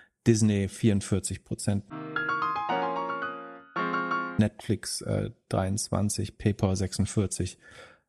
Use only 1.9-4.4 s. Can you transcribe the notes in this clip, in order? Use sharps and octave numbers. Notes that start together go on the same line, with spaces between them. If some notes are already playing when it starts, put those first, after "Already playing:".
Already playing: C3 D#3 A#3
F6 G#6
C#6 F6
C6 D#6
G#5 C6
F3 A#3 C#4 F#5 A#5
G#5 C6
A#5 C#6
C#6 F6
D#6 F#6
F3 G#3 C4 C#6 F6
C#6 F6
C#6 F6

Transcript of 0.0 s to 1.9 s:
Disney 44 Prozent.